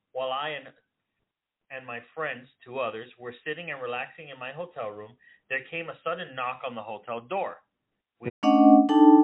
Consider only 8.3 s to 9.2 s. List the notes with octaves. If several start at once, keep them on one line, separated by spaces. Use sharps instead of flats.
A3 C#4 D4 D#5 F#5
D4 D#4 A4 G5 A5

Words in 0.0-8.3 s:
while I and and my friends, two others, were sitting and relaxing in my hotel room, there came a sudden knock on the hotel door. We